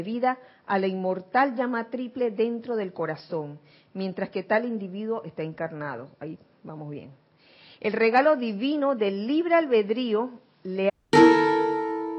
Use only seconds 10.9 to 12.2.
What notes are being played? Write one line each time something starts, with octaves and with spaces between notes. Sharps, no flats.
E4 A4 A#4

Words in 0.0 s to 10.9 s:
vida a la inmortal llama triple dentro del corazón, mientras que tal individuo está encarnado. Ahí vamos bien. El regalo divino del libre albedrío le